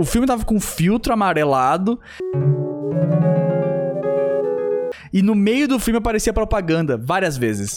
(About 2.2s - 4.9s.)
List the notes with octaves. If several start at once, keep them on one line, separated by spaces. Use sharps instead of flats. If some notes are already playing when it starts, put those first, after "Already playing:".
Already playing: F#4
C#3
D3
G#4
E3 C#5
F3
F#3 D5
G#3 C#5
C4
F4
G4
D5
G#4 C#5
G4
G#4
A4 B4
G#4
G#4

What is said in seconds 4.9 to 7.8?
e no meio do filme aparecia propaganda várias vezes.